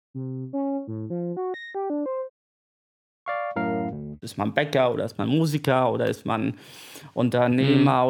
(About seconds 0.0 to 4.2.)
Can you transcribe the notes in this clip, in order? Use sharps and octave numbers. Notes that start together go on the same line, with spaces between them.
C3
C#4
A2
F3
F#4
A#6
G4
D4
C5
D5 F5 C#6
F#2 A2 A#4 F5
D2